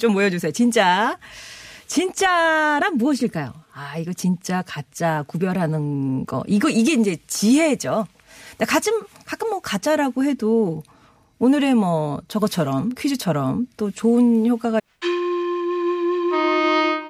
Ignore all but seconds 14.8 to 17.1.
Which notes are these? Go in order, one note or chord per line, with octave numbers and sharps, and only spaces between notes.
F4
D#4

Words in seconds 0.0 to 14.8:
좀 모여주세요. 진짜. 진짜란 무엇일까요? 아, 이거 진짜, 가짜, 구별하는 거. 이거, 이게 이제 지혜죠. 가끔, 가끔 뭐 가짜라고 해도 오늘의 뭐 저것처럼 퀴즈처럼 또 좋은 효과가